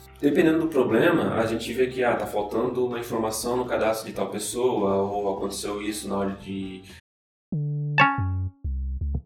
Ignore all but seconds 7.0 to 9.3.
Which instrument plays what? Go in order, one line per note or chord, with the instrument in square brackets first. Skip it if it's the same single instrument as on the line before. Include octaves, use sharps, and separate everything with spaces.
[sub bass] D3
[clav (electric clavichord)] C#4 C#5 A5
[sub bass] F#2
C2
C#2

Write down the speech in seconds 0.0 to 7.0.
Dependendo do problema, a gente vê que ah, tá faltando uma informação no cadastro de tal pessoa, ou aconteceu isso na hora de